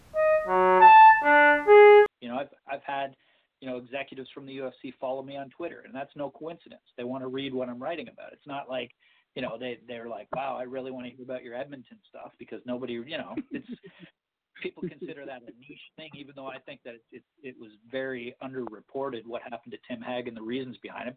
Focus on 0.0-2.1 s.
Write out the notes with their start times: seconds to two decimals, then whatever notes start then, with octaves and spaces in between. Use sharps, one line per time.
0.15 D#5
0.47 F#3
0.80 A5
1.23 D4
1.68 G#4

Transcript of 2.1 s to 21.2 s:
You know I've I've had you know executives from the UFC follow me on Twitter, and that's no coincidence. They want to read what I'm writing about. It's not like you know they they're like wow I really want to hear about your Edmonton stuff because nobody you know it's people consider that a niche thing, even though I think that it, it, it was very underreported what happened to Tim Hague and the reasons behind it.